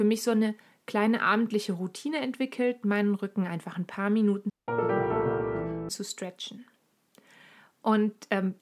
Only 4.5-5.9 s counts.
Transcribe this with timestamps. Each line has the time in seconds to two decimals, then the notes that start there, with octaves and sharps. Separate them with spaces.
4.68 A#2 A#3 A#4
4.78 F3 A4
4.89 G3 G4
4.97 C2
5.10 A#2 A3 A4
5.25 C2
5.39 C2
5.54 E3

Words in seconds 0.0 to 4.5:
mich so eine kleine abendliche Routine entwickelt, meinen Rücken einfach ein paar Minuten